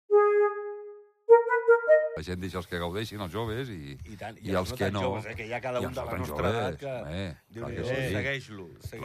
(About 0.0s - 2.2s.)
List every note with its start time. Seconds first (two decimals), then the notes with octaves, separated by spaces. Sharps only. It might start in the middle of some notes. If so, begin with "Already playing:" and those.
0.10 G#4
1.28 A#4
1.48 B4
1.68 A#4
1.87 D#5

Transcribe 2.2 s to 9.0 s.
la gent deixa els que gaudeixin, els joves, i, I tant, i i els que no... joves, eh, que hi ha cada un de la nostra joves, edat que... Eh, clar que Déu-n'hi-do, sí. Segueix-lo, segueix-lo.